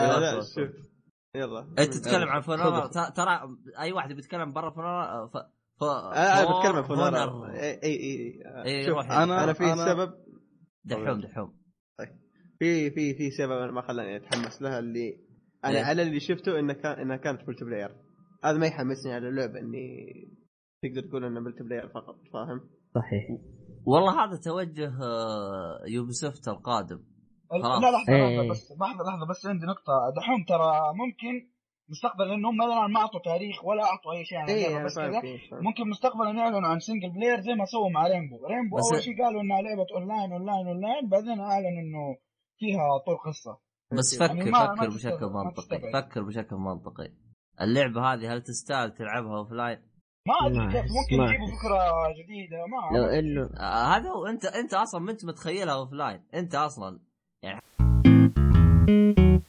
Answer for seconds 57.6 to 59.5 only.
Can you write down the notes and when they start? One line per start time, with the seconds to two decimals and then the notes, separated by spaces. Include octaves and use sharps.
57.79 A#1
58.05 A2 E3 C4
58.36 C#2
58.51 G#1 E2
58.88 G#3
59.17 D#2 F#3